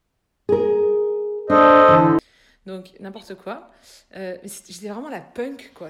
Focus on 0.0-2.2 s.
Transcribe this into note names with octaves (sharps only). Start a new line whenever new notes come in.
G#4 A#4
D4 A4 C5 D#5
D3 E3